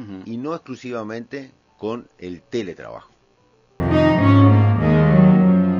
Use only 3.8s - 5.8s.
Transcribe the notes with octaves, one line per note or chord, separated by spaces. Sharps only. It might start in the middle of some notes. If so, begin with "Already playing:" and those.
Already playing: F2 C3 D#3
D#4
G#2 F3 C#4
A#3
D#2 D#3 G#3
F#3
F#2 F3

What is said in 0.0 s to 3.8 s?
y no exclusivamente con el teletrabajo.